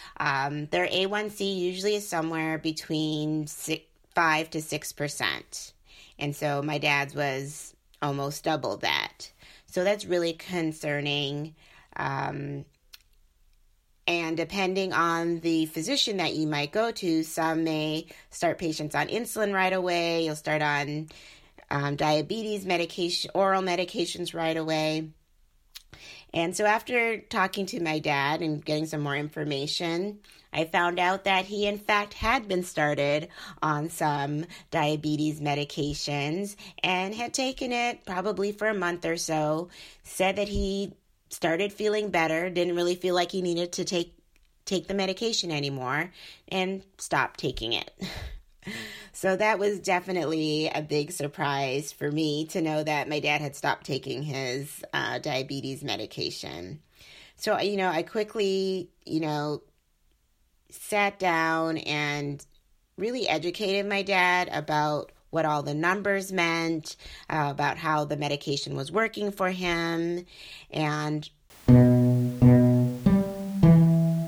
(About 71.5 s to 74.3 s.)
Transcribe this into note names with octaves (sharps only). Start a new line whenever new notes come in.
B2
B2
G3
E3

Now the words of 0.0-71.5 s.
um, their A1C usually is somewhere between six, 5 to 6%. And so my dad's was almost double that. So that's really concerning. Um, and depending on the physician that you might go to, some may start patients on insulin right away. You'll start on um, diabetes medication, oral medications right away. And so, after talking to my dad and getting some more information, I found out that he, in fact, had been started on some diabetes medications and had taken it probably for a month or so. Said that he started feeling better, didn't really feel like he needed to take take the medication anymore, and stopped taking it. So that was definitely a big surprise for me to know that my dad had stopped taking his uh, diabetes medication. So, you know, I quickly, you know, sat down and really educated my dad about what all the numbers meant, uh, about how the medication was working for him, and